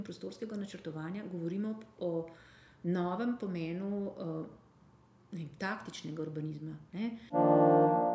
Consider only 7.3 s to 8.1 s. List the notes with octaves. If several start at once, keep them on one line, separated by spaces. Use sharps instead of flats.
D#3 F3 A#3 D4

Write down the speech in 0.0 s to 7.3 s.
prostorskega načrtovanja, govorimo o novem pomenu eh, ne, taktičnega urbanizma, ne,